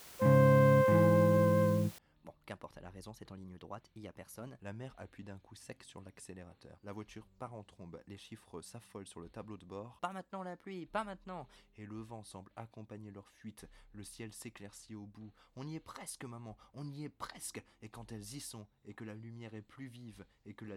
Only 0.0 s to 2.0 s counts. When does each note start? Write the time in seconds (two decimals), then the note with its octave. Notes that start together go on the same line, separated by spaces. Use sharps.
0.22 G#2 C#3 C5
0.88 G#2 E3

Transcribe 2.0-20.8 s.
Bon, qu'importe, elle a raison, c'est en ligne droite, il y a personne. la mère appuie d'un coup sec sur l'accélérateur. La voiture part en trombe, les chiffres s'affolent sur le tableau de bord, Pas maintenant la pluie, pas maintenant. et le vent semble accompagner leur fuite. Le ciel s'éclaircit au bout. On y est presque, maman, on y est presque. Et quand elles y sont, et que la lumière est plus vive, et que la